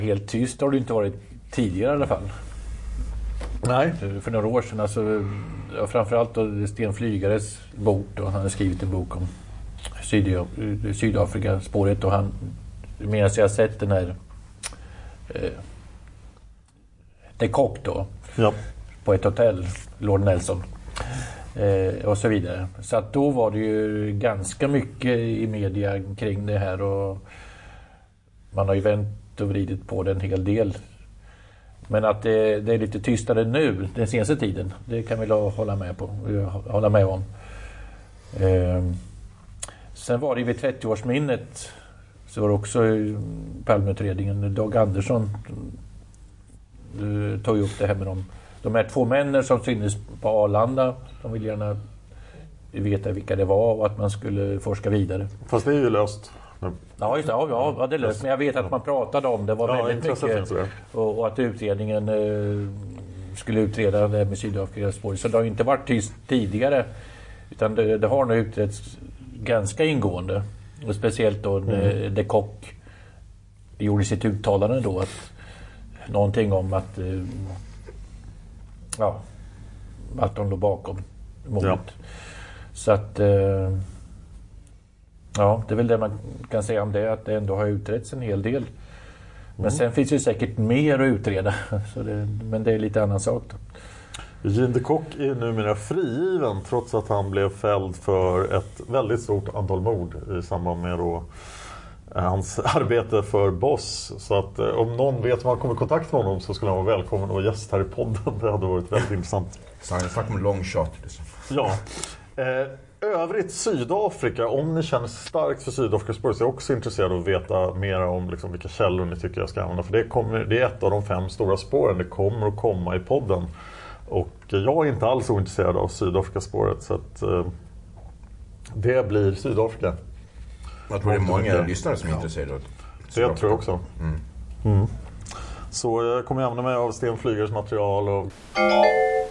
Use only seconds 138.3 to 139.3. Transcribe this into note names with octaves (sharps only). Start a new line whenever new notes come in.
G#3 F4 C5 D#5 G5 D6
D5 D#5 F#5 G#5 A5
A4 C5 F#5